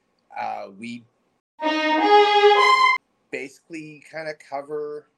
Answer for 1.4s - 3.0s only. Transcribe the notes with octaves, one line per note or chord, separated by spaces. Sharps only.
D#4
G#4
C6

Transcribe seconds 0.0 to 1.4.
uh, we